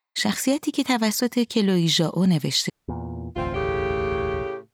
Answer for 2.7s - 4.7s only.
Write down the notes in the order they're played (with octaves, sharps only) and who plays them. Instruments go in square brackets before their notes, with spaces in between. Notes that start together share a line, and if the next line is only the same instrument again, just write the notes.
[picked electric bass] E2 A#2
[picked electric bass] E1 A1 D2 [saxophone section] C4 F4
[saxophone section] A2 C#3 G4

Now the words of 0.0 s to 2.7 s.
شخصیتی که توسط کلوی ژائو نوشته